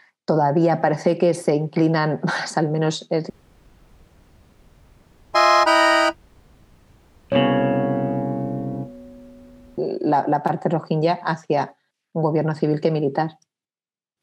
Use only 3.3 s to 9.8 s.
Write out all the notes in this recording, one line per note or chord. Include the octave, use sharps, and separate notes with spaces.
F4 D#5 E5 G#5 C6
E4 D#5 G5 A#5 B5 F#6
C2 C#3 B3 F#4 C#5